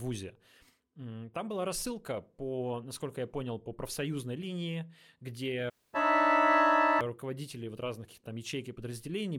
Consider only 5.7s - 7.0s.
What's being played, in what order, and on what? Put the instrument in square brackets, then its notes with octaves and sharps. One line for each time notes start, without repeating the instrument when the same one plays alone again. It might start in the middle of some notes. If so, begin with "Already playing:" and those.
[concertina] D4 D#4 C#5 E5 A5 B5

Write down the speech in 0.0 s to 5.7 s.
ВУЗе. Там была рассылка по, насколько я понял, по профсоюзной линии, где